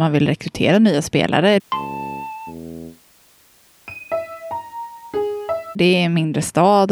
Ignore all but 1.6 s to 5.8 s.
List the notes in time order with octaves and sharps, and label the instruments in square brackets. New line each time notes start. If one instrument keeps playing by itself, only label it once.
[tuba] C#2 [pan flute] A5 [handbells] C6
[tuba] E2
[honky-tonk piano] D#7
E5
A#5
G#4
E5